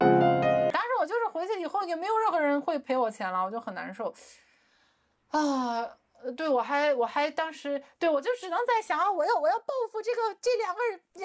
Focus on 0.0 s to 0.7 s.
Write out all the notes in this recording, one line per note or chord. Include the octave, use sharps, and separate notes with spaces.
C#3 F3 G#3 C4 F#5
F5
D#5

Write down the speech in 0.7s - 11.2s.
但是我就是回去以后也没有任何人会赔我钱了，我就很难受。啊，呃，对我还我还当时对我就只能在想，我要我要报复这个这两个人，